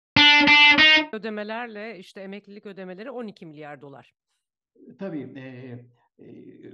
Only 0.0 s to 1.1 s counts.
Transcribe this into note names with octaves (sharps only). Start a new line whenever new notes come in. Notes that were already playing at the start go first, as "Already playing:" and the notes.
D4
D4
D#4